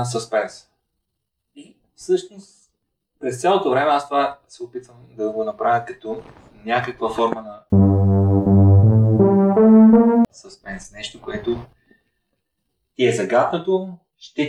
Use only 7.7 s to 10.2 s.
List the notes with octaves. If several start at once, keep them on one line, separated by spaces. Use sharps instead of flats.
G2
G2
A2
G3
A3
A#3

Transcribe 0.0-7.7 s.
съспенс. И всъщност през цялото време аз това се опитвам да го направя като някаква форма на